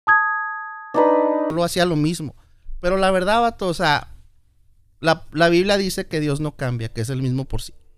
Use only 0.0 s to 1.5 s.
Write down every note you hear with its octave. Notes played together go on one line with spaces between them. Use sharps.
A5 D#6 G#6
D4 D#4 B4